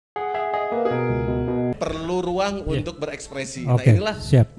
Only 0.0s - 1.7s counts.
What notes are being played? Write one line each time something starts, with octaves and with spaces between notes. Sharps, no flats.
G#4 F#5
G#4 E5
G#4 D#5
A#3 B4
G#4
B2 A#4
C#2
B2
B2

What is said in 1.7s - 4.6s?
perlu ruang untuk berekspresi. Nah, Oke, inilah siap.